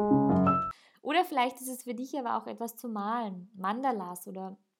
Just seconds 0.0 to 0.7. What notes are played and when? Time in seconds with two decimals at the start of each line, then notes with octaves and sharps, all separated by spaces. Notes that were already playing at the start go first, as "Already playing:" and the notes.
Already playing: G#3
0.11 C#3
0.29 F#2
0.47 E6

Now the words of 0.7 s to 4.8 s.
Oder vielleicht ist es für dich aber auch etwas zu malen, Mandalas oder